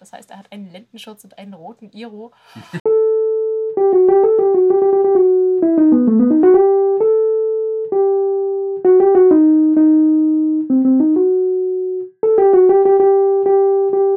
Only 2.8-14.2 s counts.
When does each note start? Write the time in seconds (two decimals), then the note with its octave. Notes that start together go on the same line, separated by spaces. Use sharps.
2.86 A4
3.77 G4
3.93 F#4
4.09 G4
4.24 A4
4.39 G4
4.54 F#4
4.70 G4
4.82 G4
4.93 G4
5.04 G4
5.15 F#4
5.62 E4
5.78 D#4
5.92 B3
6.07 A3
6.19 B3
6.30 D#4
6.43 F#4
6.54 G4
7.01 A4
7.92 G4
8.85 F#4
9.00 G4
9.15 F#4
9.31 D#4
9.76 D#4
10.70 C4
10.85 C4
11.00 D#4
11.16 F#4
12.23 A4
12.38 G4
12.54 F#4
12.69 G4
12.85 G4
13.00 G4
13.46 G4
13.93 G4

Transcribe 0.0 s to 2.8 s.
Das heißt, er hat einen Lendenschutz und einen roten Iro.